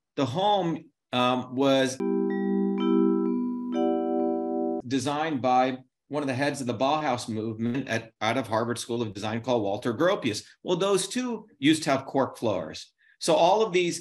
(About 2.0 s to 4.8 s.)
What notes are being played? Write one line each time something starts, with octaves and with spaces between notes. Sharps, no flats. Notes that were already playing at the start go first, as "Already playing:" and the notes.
Already playing: G3 B3 E4 G4
G3
B3 E4 G4
B3
E4 G4 D5 F#5
B3